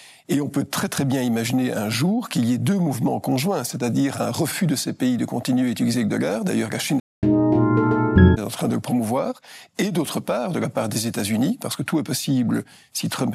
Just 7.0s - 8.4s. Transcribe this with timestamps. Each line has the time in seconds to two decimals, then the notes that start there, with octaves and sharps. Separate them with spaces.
7.23 B2 G#3 D#4
7.52 A#2 F4
7.77 A4
7.91 A4
8.16 F2 C3 F#3 G#6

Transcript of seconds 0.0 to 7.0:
Et on peut très très bien imaginer un jour qu'il y ait deux mouvements conjoints, c'est-à-dire un refus de ces pays de continuer à utiliser le dollar, d'ailleurs la Chine